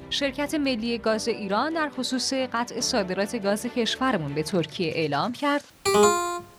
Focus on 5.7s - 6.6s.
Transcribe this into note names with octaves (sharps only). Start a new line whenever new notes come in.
G4
G#3
F4